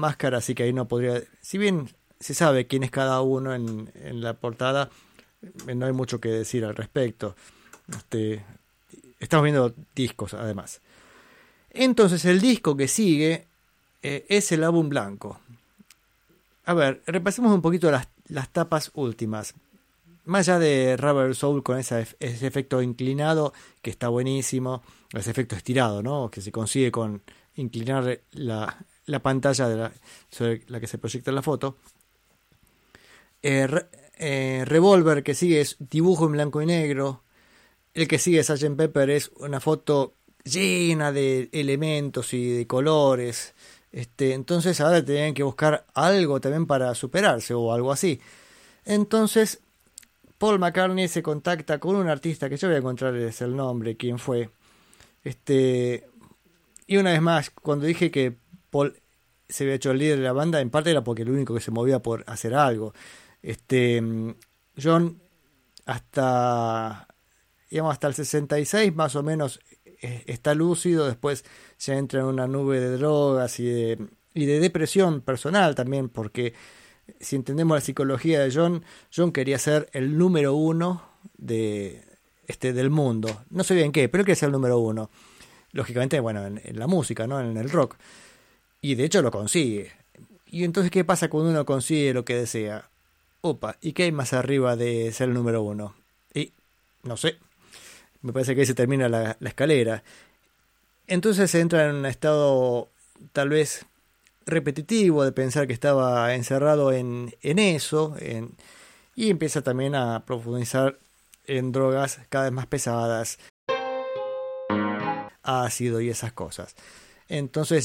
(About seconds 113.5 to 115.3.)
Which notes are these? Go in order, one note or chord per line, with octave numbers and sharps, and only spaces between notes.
C4 A#4 C5 C#5
G#4
G#2 A#3 E4 C#5
E3 B3 C#4